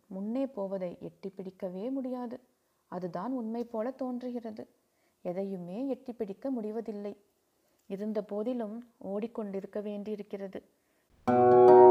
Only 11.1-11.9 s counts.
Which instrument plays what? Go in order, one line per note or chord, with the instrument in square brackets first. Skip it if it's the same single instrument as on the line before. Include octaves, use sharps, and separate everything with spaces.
[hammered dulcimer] B2
G#5
D#4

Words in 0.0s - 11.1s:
முன்னே போவதை எட்டி பிடிக்கவே முடியாது. அதுதான் உண்மை போல தோன்றுகிறது. எதையுமே எட்டி பிடிக்க முடிவதில்லை. இருந்த போதிலும் ஓடிக்கொண்டிருக்க வேண்டியிருக்கிறது.